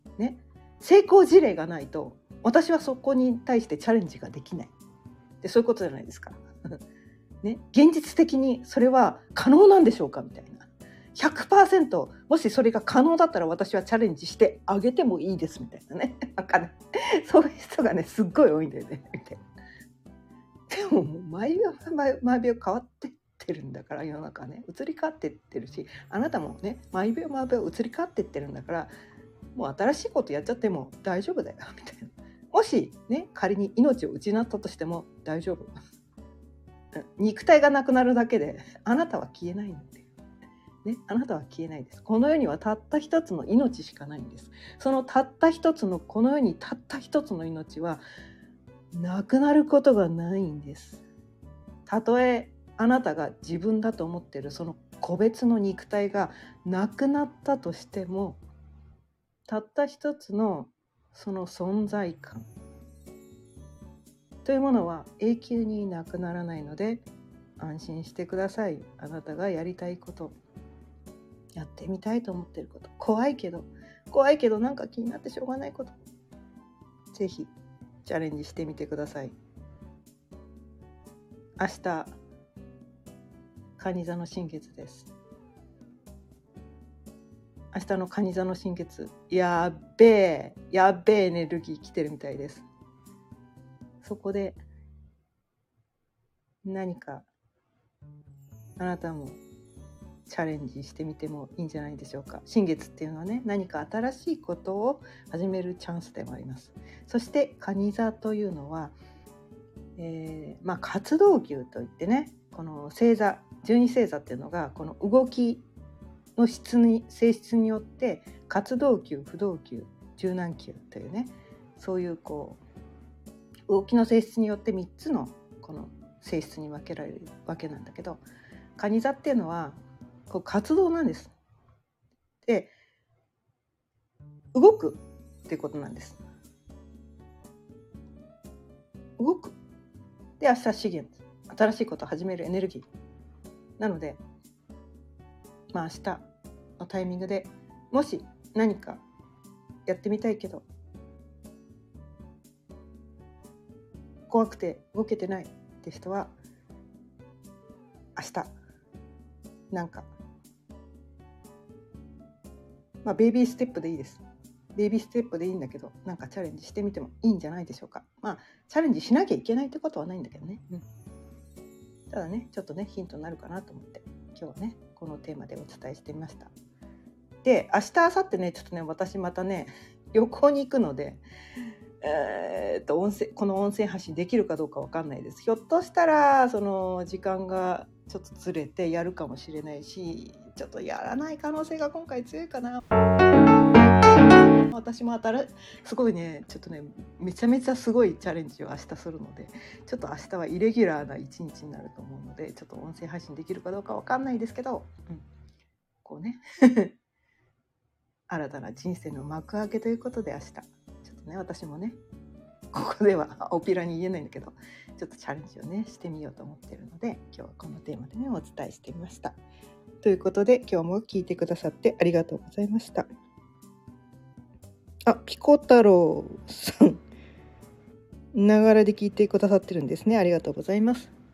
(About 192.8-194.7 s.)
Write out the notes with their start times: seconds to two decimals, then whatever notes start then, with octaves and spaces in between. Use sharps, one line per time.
192.91 F#2 A4
193.19 F#4
193.33 D#3 A3 C#4
193.47 A4
193.74 F#2 A#3 A#4
194.02 A4
194.16 D#3 A3 C#4
194.30 F#4